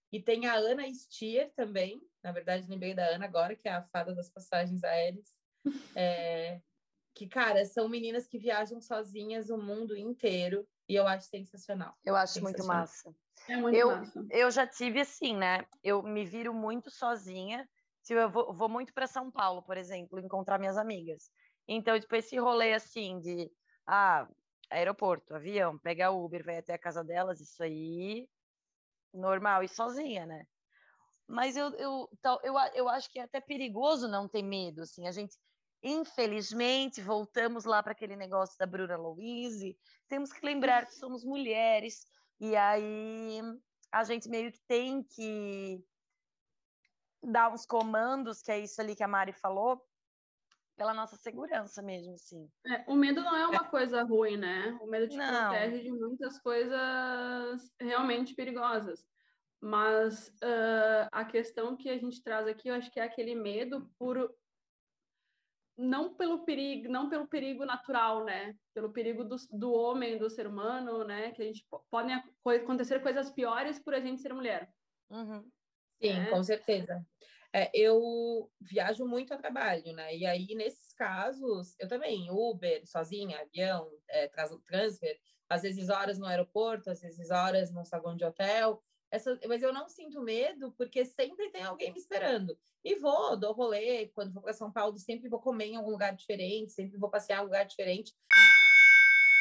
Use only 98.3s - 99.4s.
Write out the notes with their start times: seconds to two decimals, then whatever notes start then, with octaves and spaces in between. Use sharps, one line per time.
98.31 G6 C#7